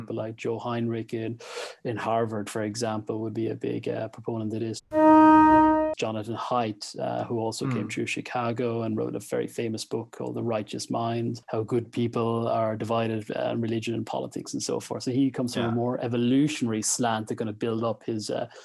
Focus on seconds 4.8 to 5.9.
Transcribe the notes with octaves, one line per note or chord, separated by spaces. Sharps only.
D#4